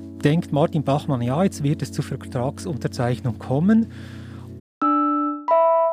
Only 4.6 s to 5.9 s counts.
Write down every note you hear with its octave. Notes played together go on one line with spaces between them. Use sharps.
D4 E6
E5 B5